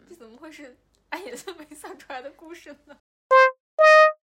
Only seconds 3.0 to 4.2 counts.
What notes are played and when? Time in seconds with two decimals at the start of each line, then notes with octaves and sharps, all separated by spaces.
3.31 C5
3.79 D#5